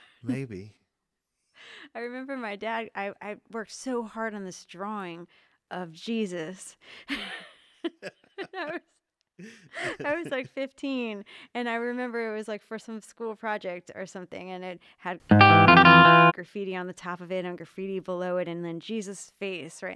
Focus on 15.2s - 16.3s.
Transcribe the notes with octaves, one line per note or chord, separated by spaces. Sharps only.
G#2
G4
E3
F2 F4
G4
E3 F4
E3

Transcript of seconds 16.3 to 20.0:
graffiti on the top of it and graffiti below it and then Jesus face right